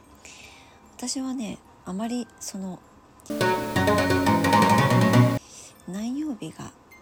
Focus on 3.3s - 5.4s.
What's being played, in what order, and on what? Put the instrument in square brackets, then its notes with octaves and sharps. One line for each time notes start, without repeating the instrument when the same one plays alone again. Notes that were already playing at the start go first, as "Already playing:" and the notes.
Already playing: [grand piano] A3 D4
[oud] F#3 [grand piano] A3
[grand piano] D4
[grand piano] F#2 [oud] F#3
[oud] G#3
[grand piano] F#2
[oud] F#3
[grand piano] F#2 [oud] F#3
[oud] G#2 [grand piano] E3
[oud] F#2 [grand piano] C#4
[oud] G#2
[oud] F#2 [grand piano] F#3
[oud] G#2
[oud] C#3 [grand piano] C#4
[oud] B2
[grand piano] F#3
[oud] A2
[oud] B2 [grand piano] C#4